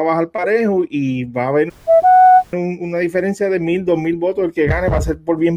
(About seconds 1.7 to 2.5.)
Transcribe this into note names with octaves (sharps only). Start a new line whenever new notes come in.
E5
F#5